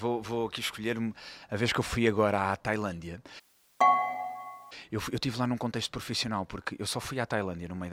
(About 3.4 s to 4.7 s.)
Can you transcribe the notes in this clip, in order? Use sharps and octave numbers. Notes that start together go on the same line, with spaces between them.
F#5 G#5 C#6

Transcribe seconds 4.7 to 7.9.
eu, eu estive lá num contexto profissional, porque eu só fui à Tailândia no meio